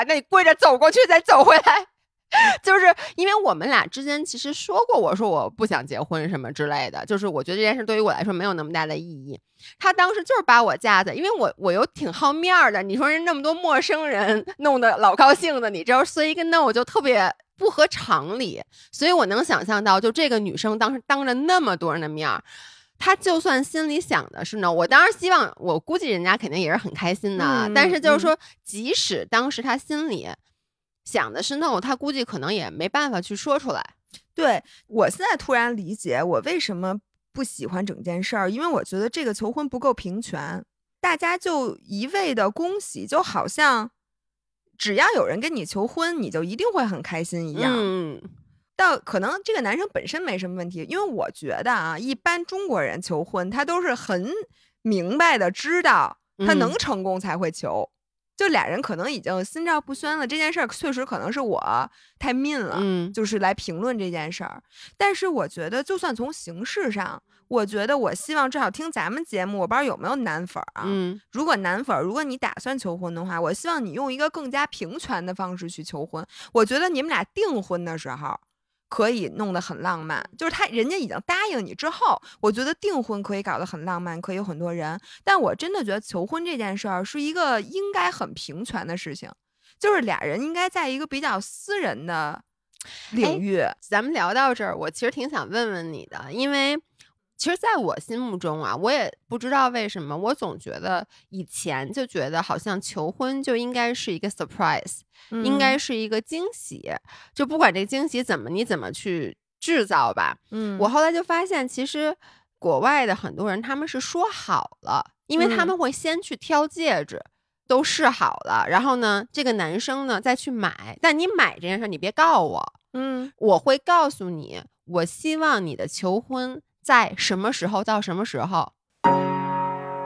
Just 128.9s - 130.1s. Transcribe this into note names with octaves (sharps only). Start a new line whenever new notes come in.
C#3 F#3 C#4 A#5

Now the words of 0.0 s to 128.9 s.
那你跪着走过去再走回来，就是因为我们俩之间其实说过，我说我不想结婚什么之类的，就是我觉得这件事对于我来说没有那么大的意义。他当时就是把我架子，因为我我又挺好面儿的，你说人那么多陌生人弄得老高兴的，你这说一个 no 就特别不合常理，所以我能想象到，就这个女生当时当着那么多人的面儿。他就算心里想的是呢，我当然希望，我估计人家肯定也是很开心的。但是就是说，即使当时他心里 想的是 no，他估计可能也没办法去说出来。对我现在突然理解我为什么不喜欢整件事儿，因为我觉得这个求婚不够平权，大家就一味的恭喜，就好像只要有人跟你求婚，你就一定会很开心一样。嗯。到可能这个男生本身没什么问题，因为我觉得啊，一般中国人求婚他都是很明白的知道他能成功才会求，就俩人可能已经心照不宣了。这件事儿确实可能是我太 mean 了，嗯，就是来评论这件事儿。但是我觉得，就算从形式上，我觉得我希望至少听咱们节目，我不知道有没有男粉儿啊。嗯，如果男粉儿，如果你打算求婚的话，我希望你用一个更加平权的方式去求婚。我觉得你们俩订婚的时候。可以弄得很浪漫，就是他人家已经答应你之后，我觉得订婚可以搞得很浪漫，可以有很多人。但我真的觉得求婚这件事儿是一个应该很平权的事情，就是俩人应该在一个比较私人的领域。咱们聊到这儿，我其实挺想问问你的，因为。其实，在我心目中啊，我也不知道为什么，我总觉得以前就觉得好像求婚就应该是一个 surprise，应该是一个惊喜，就不管这个惊喜怎么你怎么去制造吧。嗯，我后来就发现，其实国外的很多人他们是说好了，因为他们会先去挑戒指，都试好了，然后呢，这个男生呢再去买。但你买这件事，你别告我，嗯，我会告诉你，我希望你的求婚。在什么时候到什么时候？